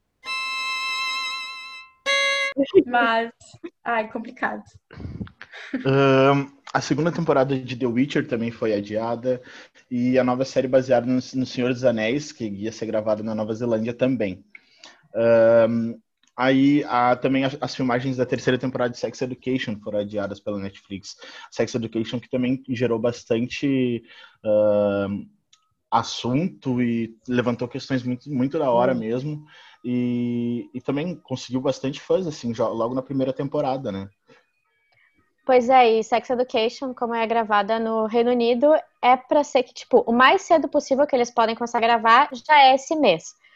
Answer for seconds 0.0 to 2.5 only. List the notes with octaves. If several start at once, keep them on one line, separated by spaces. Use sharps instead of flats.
C6 E6
C#5 C7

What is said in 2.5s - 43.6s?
Mas, ai, complicado. Um, a segunda temporada de The Witcher também foi adiada. E a nova série baseada no, no Senhor dos Anéis, que ia ser gravada na Nova Zelândia também. Um, aí a, também as, as, filmagens da terceira temporada de Sex Education foram adiadas pela Netflix. Sex Education que também gerou bastante uh, assunto e levantou questões muito, muito da hora hum. mesmo. E, e também conseguiu bastante fãs, assim, logo na primeira temporada, né? Pois é, e Sex Education, como é gravada no Reino Unido, é para ser que, tipo, o mais cedo possível que eles podem começar a gravar já é esse mês.